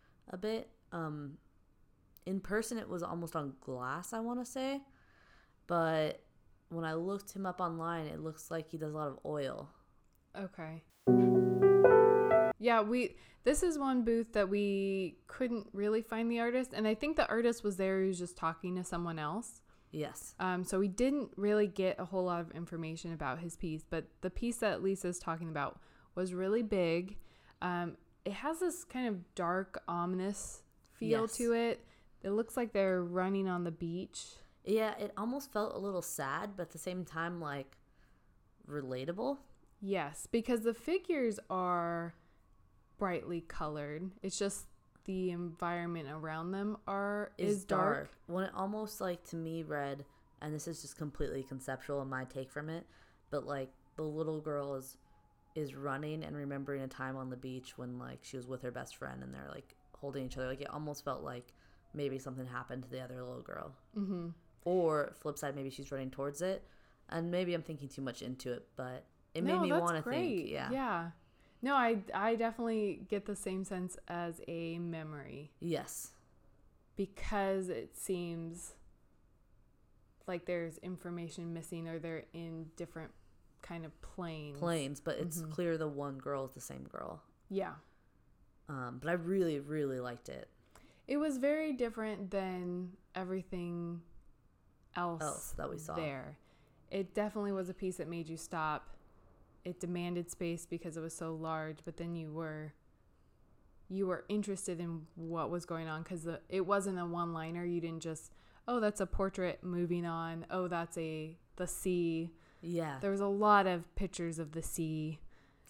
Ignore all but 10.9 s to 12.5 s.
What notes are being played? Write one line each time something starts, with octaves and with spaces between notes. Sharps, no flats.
B2 G3 B3 F#4
F#4
G4
B4
A4
E5